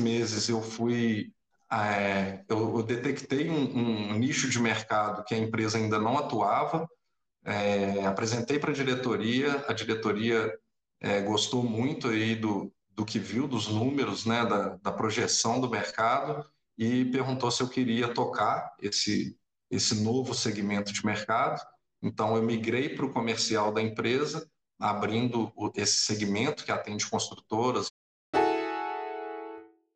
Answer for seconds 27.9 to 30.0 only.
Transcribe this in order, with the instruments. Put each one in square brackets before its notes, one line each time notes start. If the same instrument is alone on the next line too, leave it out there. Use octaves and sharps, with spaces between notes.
[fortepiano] E4 F#4 G#4 A4